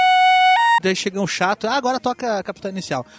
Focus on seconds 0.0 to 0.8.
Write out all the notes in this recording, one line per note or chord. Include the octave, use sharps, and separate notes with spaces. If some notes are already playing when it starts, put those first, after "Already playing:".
Already playing: F#5
A#5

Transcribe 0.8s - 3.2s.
daí chega um chato. Ah, agora toca a Capital Inicial.